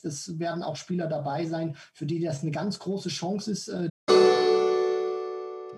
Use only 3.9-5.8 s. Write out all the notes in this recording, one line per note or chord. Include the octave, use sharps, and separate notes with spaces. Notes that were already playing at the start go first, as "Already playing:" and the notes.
D4 F#4 A4 B4